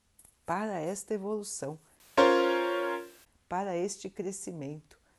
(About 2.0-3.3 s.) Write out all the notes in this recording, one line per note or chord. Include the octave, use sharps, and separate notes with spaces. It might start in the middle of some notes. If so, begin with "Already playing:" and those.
C#4 F4 A#4 C5 C#5